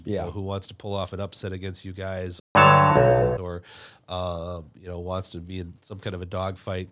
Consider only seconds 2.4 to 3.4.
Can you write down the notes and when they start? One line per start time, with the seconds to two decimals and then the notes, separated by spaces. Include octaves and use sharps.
2.55 G2 D3 F#3 C#5 A5
2.96 B1